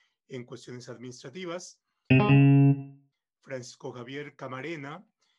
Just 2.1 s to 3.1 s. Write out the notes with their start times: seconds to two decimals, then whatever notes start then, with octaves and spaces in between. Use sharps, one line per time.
2.11 C3
2.20 G#3
2.29 C#3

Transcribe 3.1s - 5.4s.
Francisco Javier Camarena